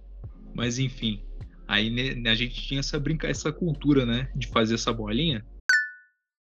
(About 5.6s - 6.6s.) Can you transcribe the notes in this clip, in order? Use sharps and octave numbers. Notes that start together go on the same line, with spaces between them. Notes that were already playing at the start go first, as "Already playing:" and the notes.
F#6 A6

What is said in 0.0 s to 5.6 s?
Mas enfim. Aí né, a gente tinha essa brinca essa cultura, né? De fazer essa bolinha.